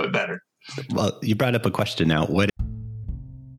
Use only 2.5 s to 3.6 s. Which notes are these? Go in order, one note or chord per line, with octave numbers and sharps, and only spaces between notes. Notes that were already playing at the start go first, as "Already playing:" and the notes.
A2
C3